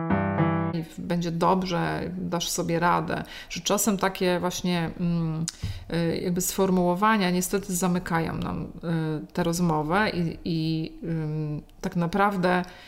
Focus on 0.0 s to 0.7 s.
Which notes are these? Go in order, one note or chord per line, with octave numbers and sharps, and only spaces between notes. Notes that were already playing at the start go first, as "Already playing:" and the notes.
Already playing: E3
G2
E3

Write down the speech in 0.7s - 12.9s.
będzie dobrze, dasz sobie radę. Że czasem takie właśnie mm, y, jakby sformułowania niestety zamykają nam y, tę rozmowę i, i tak naprawdę